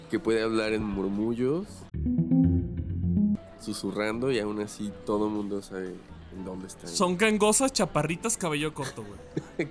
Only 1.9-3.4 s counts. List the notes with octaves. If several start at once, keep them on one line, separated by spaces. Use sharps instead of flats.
D1
B3
E3
C4
F2
A#1
E1
F1
F2
G#3